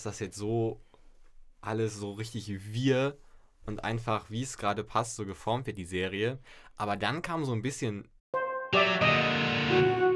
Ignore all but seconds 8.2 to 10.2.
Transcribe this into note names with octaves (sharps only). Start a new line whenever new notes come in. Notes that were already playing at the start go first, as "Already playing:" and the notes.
C5
F#3 G4 D5 E5
A#2 D3 D#5
F#4